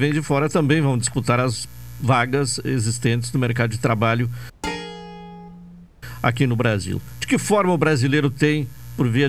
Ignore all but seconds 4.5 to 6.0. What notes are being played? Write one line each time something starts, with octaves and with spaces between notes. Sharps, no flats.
F3 D4 G#4 A#4 F5 D#7